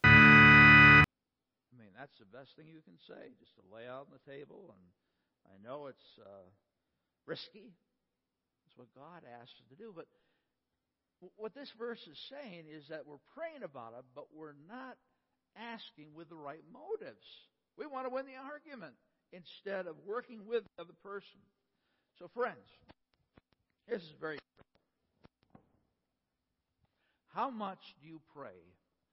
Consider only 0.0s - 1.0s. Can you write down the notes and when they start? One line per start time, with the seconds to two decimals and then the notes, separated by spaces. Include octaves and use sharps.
0.04 D2 A2 F#5 B5 D#6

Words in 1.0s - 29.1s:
I mean, that's the best thing you can say, just to lay out on the table. And I know it's uh, risky. What God asks us to do. But what this verse is saying is that we're praying about it, but we're not asking with the right motives. We want to win the argument instead of working with the other person. So, friends, this is very how much do you pray